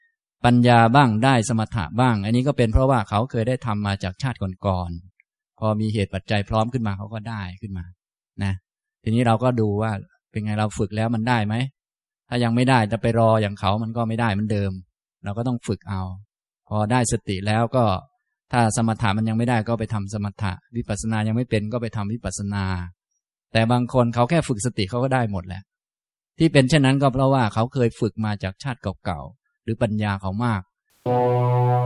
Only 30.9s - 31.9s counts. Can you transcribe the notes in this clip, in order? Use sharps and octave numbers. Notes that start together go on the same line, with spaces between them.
B2